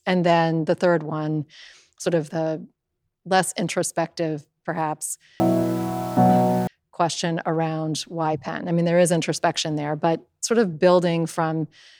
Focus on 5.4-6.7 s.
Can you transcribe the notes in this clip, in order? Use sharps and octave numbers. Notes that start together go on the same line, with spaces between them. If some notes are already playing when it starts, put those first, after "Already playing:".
Already playing: B2 F#3 E4
B2 F#3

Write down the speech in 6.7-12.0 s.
question around why Penn. I mean, there is introspection there, but sort of building from